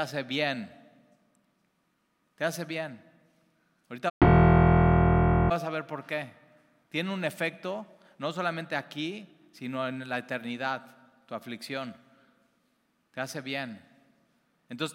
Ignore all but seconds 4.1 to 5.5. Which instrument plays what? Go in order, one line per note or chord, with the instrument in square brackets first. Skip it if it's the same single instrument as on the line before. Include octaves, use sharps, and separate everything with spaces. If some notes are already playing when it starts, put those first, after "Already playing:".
[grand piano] E1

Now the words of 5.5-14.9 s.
vas a ver por qué. Tiene un efecto no solamente aquí, sino en la eternidad, tu aflicción. Te hace bien. Entonces